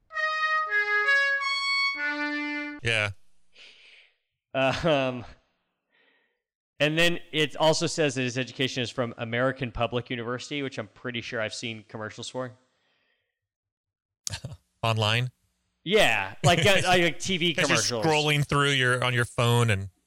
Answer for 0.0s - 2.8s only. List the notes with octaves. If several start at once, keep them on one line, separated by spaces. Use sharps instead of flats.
D#5
G#4
C#5
C#6
D4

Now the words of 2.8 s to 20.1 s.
Yeah. Um, and then it also says that his education is from American Public University, which I'm pretty sure I've seen commercials for. Online. Yeah, like uh, like TV As you're scrolling through your on your phone and